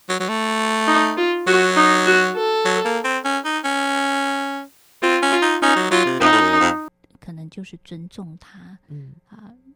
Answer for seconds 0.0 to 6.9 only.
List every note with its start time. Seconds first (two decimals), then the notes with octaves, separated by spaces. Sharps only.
0.09 F#3
0.20 F#3
0.29 A3
0.87 D#4
1.17 F4
1.47 F#3 F#4
1.76 D#4
2.06 F#4
2.36 A4
2.65 F#3
2.85 A#3
3.04 C4
3.25 C#4
3.45 D#4
3.64 C#4
5.02 C4 F4
5.22 C#4
5.32 F4
5.42 D#4
5.62 C#4 D#4
5.76 F#3
5.91 F#3 F4
6.05 C3
6.21 F2 D#4
6.32 A2
6.41 F#2
6.60 F2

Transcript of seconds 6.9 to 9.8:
可能就是尊重他，嗯啊。